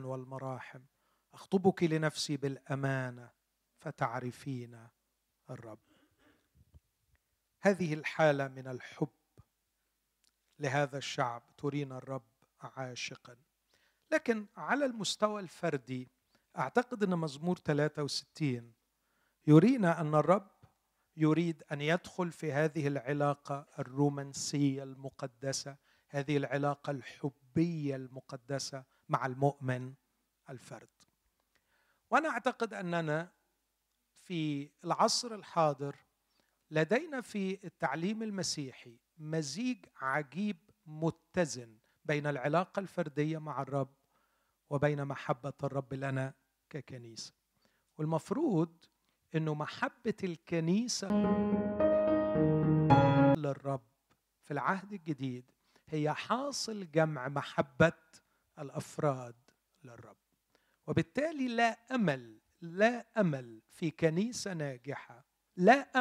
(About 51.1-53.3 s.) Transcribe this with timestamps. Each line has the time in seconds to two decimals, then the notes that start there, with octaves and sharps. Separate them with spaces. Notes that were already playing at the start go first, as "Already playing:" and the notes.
Already playing: G#3
51.24 G#3
51.52 G#3
51.79 D#4 D#5
52.07 D#4
52.35 D#3
52.63 D#3
52.90 C#3 G#5
53.17 C#4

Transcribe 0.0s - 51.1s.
والمراحم. أخطبك لنفسي بالأمانة فتعرفين الرب. هذه الحالة من الحب. لهذا الشعب ترينا الرب عاشقا. لكن على المستوى الفردي أعتقد إن مزمور 63 يرينا أن الرب يريد أن يدخل في هذه العلاقة الرومانسية المقدسة هذه العلاقة الحبية المقدسة مع المؤمن الفرد. وأنا أعتقد أننا في العصر الحاضر لدينا في التعليم المسيحي مزيج عجيب متزن بين العلاقة الفردية مع الرب وبين محبة الرب لنا ككنيسة. والمفروض إنه محبة الكنيسة